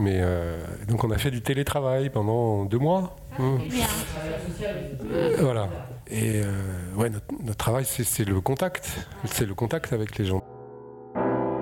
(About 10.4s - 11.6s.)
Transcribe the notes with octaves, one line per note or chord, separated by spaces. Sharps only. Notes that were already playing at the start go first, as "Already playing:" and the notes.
Already playing: C#2 B2
B1 B2 G3 C4 E4